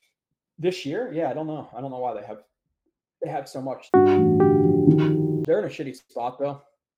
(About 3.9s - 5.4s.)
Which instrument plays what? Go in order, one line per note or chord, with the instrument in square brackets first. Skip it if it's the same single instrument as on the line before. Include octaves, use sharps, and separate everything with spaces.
[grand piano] G2 [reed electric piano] F#4
[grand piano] A1
[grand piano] D3 [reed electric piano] G4
[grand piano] F3
D#3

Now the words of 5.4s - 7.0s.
They're in a shitty spot though.